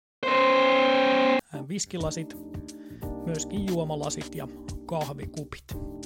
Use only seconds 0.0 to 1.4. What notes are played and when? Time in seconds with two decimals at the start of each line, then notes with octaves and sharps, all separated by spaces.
0.23 C#4 C5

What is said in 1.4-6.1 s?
viskilasit, myöskin juomalasit ja kahvikupit.